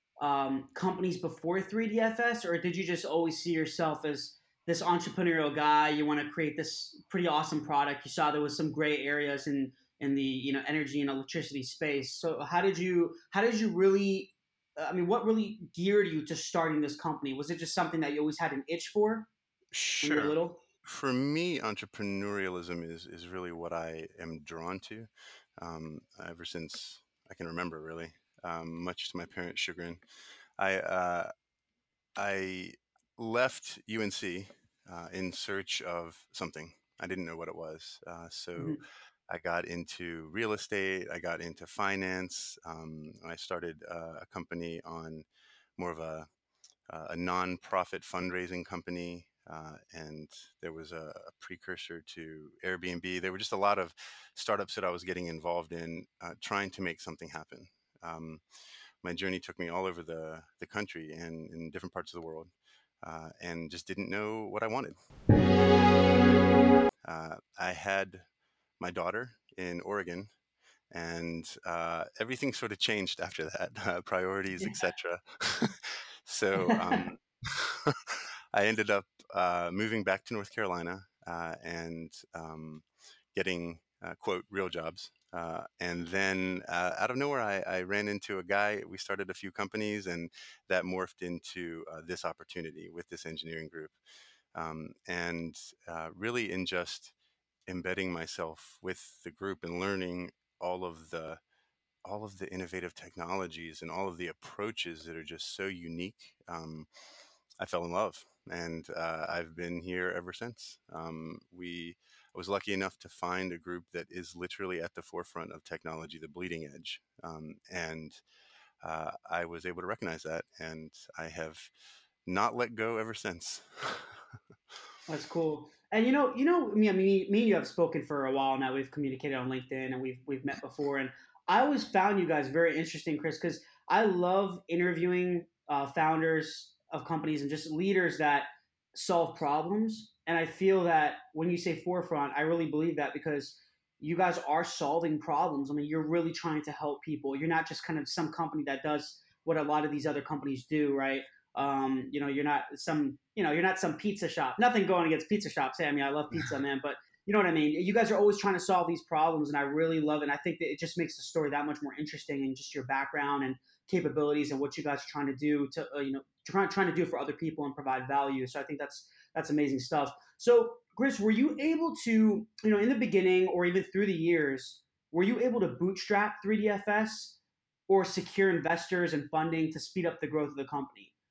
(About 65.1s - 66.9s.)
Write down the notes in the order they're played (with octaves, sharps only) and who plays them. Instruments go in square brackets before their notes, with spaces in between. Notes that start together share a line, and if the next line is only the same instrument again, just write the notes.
[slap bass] F#2 [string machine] B3 C#4 G#4